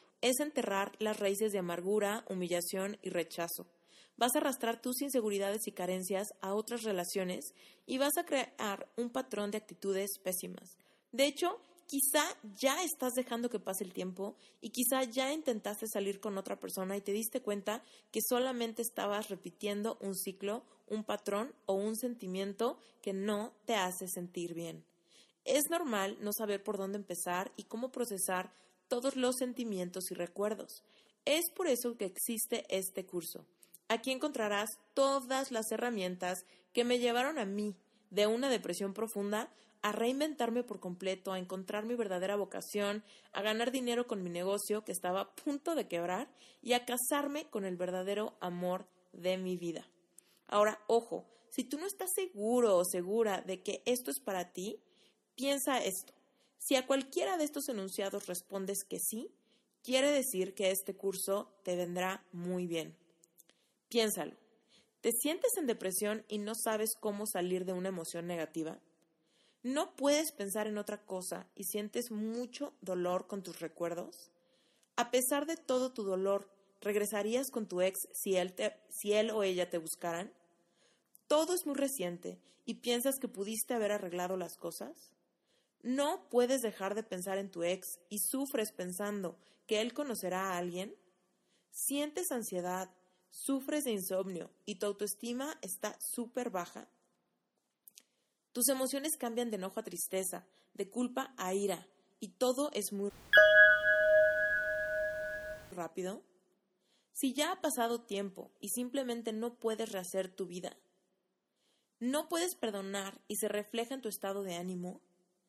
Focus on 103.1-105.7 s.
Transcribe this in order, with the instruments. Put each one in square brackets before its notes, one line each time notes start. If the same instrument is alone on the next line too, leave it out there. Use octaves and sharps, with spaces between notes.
[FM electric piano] D#5 F#6 G#6